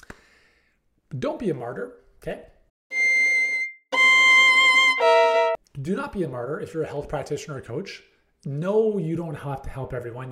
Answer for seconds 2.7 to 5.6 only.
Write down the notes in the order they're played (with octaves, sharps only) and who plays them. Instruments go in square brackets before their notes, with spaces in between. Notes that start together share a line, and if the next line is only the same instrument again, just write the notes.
[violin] C7
C6
A#4 E5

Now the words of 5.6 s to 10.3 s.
Do not be a martyr if you're a health practitioner or coach. No, you don't have to help everyone.